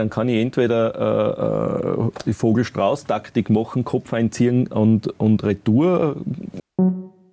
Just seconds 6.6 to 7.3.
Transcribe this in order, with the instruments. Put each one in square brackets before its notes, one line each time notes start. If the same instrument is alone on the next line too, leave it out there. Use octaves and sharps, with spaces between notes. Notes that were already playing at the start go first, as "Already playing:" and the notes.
[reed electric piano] F#3